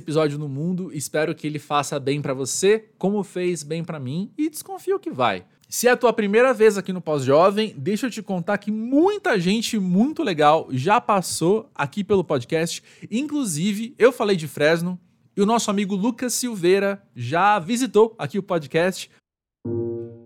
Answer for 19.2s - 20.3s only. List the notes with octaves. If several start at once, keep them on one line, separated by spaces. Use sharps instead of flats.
A#2 A#3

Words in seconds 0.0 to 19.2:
episódio no mundo. Espero que ele faça bem para você, como fez bem para mim, e desconfio que vai. Se é a tua primeira vez aqui no Pós-Jovem, deixa eu te contar que muita gente muito legal já passou aqui pelo podcast. Inclusive, eu falei de Fresno e o nosso amigo Lucas Silveira já visitou aqui o podcast